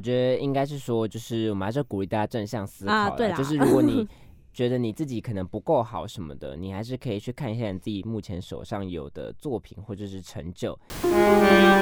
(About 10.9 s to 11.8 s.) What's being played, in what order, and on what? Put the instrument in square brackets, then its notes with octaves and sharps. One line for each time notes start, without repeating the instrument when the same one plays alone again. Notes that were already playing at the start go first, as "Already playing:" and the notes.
[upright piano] F4
[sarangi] G#3
[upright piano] G4
[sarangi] G3
[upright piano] F4